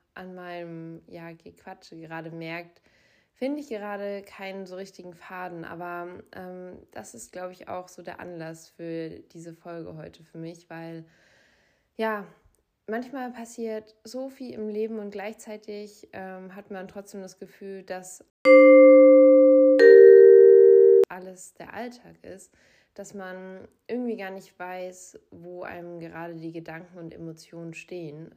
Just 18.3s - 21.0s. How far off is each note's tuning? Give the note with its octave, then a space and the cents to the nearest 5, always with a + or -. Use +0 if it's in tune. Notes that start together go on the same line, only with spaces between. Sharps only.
D4 +0 C5 +0
G4 -5 A#4 +0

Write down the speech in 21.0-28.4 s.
alles der Alltag ist, dass man irgendwie gar nicht weiß, wo einem gerade die Gedanken und Emotionen stehen.